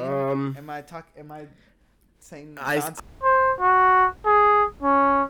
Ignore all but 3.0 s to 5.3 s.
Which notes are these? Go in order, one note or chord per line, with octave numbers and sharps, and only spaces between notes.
C5
F#4
G#4
C#4